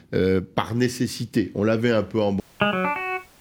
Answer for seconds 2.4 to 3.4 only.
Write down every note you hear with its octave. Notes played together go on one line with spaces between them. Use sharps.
G#3
F#3
D4
F#4